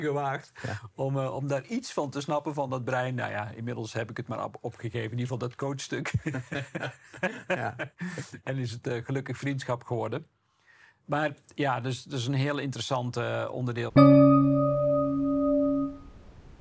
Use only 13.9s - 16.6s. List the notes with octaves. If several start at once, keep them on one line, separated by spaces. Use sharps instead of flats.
C#3 C#4 D5 D#6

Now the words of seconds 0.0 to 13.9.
gewaagd. Ja. Om, uh, om daar iets van te snappen van dat brein. Nou ja, inmiddels heb ik het maar op, opgegeven. In ieder geval dat coachstuk. ja. En is het gelukkig vriendschap geworden. Maar ja, dus, dus een heel interessant onderdeel